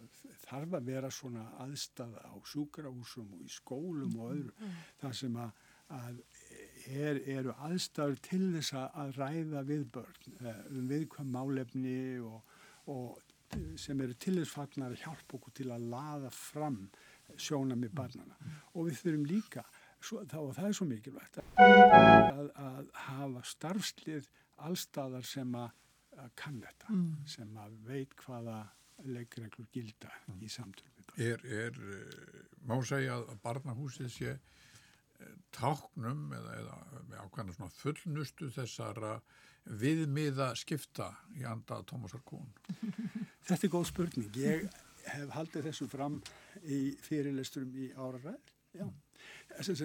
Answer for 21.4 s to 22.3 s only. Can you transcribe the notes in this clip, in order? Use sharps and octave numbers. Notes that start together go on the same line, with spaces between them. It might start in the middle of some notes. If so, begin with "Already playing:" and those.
G3 G#3 B4 F#5
A1 A2 F#3 E5 G#5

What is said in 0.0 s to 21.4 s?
þarf að vera svona aðstæða á sjúkrahúsum og í skólum og öðru mm. þar sem að, að er, eru aðstæður til þess að ræða við börn eh, um viðkvæm málefni og, og sem eru til þess fagnar að hjálpa okkur til að laða fram sjóna með barnana og við þurfum líka svo, þá, og það er svo mikilvægt